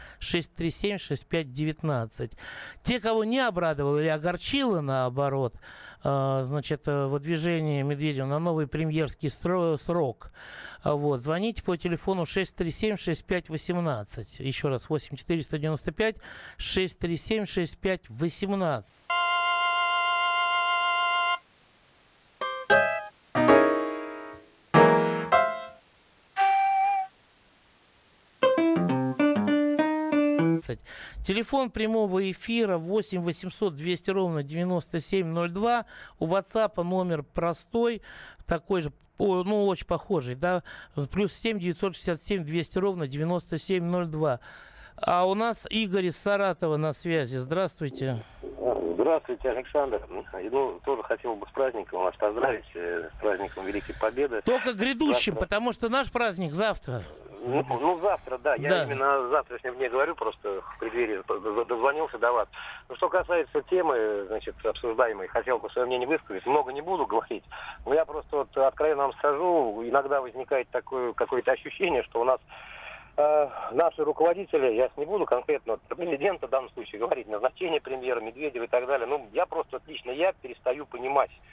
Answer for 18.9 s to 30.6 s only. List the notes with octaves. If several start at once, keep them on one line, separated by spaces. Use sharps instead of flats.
F5 C6
C5 D6
G#4 C5 C#5 D#5 E5 G#5 G6
B2 D#4
C#4 D#4 E4 G#4 A#4 C#5
E3 F#3 G#3 A#3 A#4
C5 E5 F5
G5
C5
E4
F2
C3
D4
G#2
D4
D#4
D4
E3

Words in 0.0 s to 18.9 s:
637 6519. Те, кого не обрадовало или огорчило, наоборот, э, значит, выдвижение Медведева на новый премьерский срок, вот, звоните по телефону 637 6518. Еще раз, 8495 637 6518.